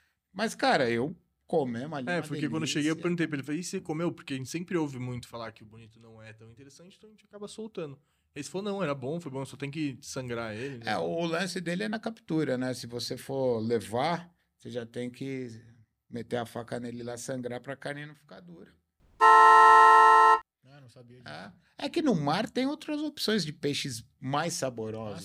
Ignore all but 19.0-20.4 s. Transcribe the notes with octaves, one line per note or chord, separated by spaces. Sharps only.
F4 A4 A#5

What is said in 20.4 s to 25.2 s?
Ah, não sabia disso. É. É que no mar tem outras opções de peixes mais Ah, saborosos.